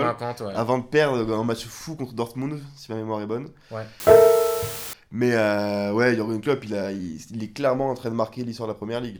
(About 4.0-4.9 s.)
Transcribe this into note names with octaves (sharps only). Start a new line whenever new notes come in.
A4 A#4 E5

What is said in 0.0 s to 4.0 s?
convaincante, ouais. Avant de perdre un match fou contre Dortmund, si ma mémoire est bonne. Ouais.